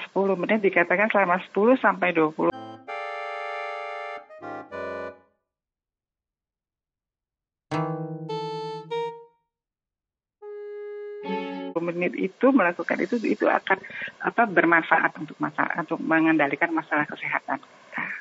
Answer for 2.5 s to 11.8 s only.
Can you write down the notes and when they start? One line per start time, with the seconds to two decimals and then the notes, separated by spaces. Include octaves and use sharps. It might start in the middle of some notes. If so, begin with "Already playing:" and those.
2.52 A2 C4 G6
2.88 G#4 A4 D5 F5 G5
4.30 D#5
4.41 G#2 D#3 C#4 F4 G4
4.71 F#2 G#3 B4 D5
7.71 D#3 E3
8.29 A4
8.91 A#4
10.42 G#4
11.25 F#3 C#4 A4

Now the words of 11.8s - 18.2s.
menit itu melakukan itu itu akan apa bermanfaat untuk masalah untuk mengendalikan masalah kesehatan.